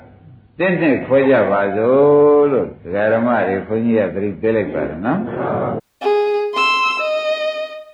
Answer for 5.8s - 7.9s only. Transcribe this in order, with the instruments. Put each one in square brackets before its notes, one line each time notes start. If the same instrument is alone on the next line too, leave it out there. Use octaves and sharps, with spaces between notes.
[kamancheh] G#4
C6 E6
D#5